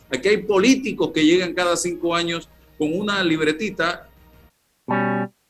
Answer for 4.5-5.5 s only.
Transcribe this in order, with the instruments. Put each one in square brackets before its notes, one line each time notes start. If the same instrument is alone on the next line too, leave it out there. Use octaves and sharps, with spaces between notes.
[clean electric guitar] B2 G3 C#4